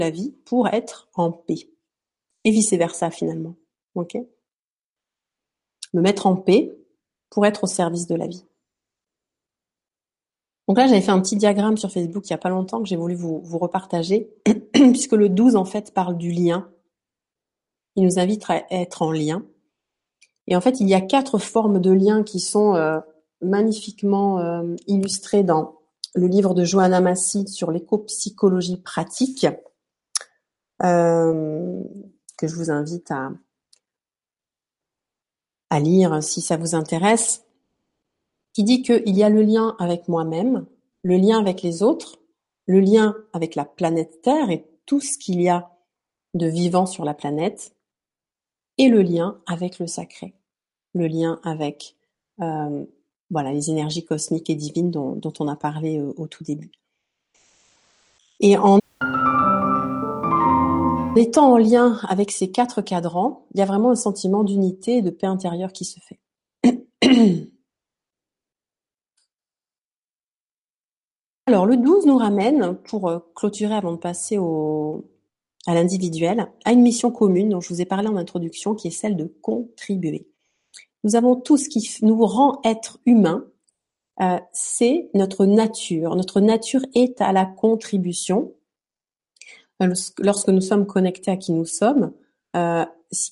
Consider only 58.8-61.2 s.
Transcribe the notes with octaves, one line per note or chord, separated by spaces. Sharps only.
C3 F6
E6
C3 D6
G3 E6
C3 D6
C3
A3
E3 D6
C6
A#5
F2
C6
E3
E2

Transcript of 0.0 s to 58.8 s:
la vie pour être en paix. Et vice-versa finalement. Ok? Me mettre en paix pour être au service de la vie. Donc là, j'avais fait un petit diagramme sur Facebook il n'y a pas longtemps que j'ai voulu vous, vous repartager, puisque le 12, en fait, parle du lien. Il nous invite à être en lien. Et en fait, il y a quatre formes de liens qui sont euh, magnifiquement euh, illustrées dans le livre de Johanna Massi sur l'éco-psychologie pratique, euh, que je vous invite à, à lire si ça vous intéresse, qui dit qu'il y a le lien avec moi-même, le lien avec les autres, le lien avec la planète Terre et tout ce qu'il y a de vivant sur la planète, et le lien avec le sacré, le lien avec euh, voilà, les énergies cosmiques et divines dont, on a parlé au, au tout début. Et en